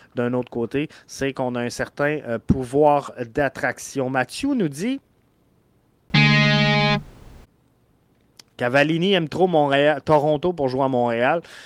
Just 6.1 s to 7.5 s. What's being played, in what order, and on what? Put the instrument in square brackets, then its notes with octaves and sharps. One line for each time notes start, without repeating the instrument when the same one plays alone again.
[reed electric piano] D3 A3 [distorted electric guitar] G#3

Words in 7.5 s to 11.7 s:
Cavallini aime trop Montréal, Toronto pour jouer à Montréal.